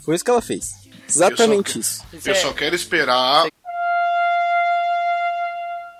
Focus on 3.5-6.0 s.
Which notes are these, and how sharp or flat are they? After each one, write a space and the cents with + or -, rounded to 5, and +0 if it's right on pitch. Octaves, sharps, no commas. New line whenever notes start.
F5 -10